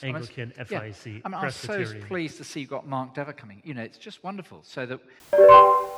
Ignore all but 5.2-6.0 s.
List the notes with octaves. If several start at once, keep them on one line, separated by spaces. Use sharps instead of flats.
D5
G4
B4
C6
G5